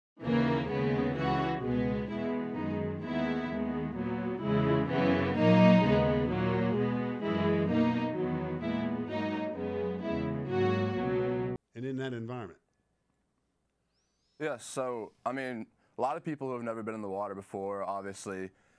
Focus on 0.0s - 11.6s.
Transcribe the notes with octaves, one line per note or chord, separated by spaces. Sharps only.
D#2 C#3 E3 A#3
D#2 C#3 G#3 B3
C#2 C#3 E3 F#4
C#2 B2 G#3 B3
E2 B2 G#3 B3 E4
F#2 D#3 G#3 D#4
D#2 D#3 G#3 B3 E4
D#2 D#3 G#3 B3
A#2 F#3 B3
E2 C#3 G#3 E4
F#2 C#3 E3 B3
A#2 F#3 A#3 D#4
D#2 C#3 G#3 B3
A#2 F#3 A#3
B2 G#3 B3
F#2 E3 G#3 E4
B2 A#3 D#4
E2 D#3 F#3 B3
A#2 G#3 B3 E4
G#2 F#3 A#3 D#4
F#2 C#3 G#3 B3
E2 C#3 G#3 B3 E4
G#2 F#3 A#3 F#4
C#2 B2 F#3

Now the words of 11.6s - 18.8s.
and in that environment? Yeah, so I mean, a lot of people who have never been in the water before obviously